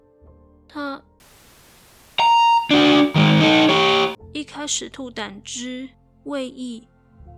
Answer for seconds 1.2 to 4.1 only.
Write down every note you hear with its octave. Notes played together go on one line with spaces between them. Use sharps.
A#5
D4 F#4
D#3 G#3
D#4 A4
G4 C#5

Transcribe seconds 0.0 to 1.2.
他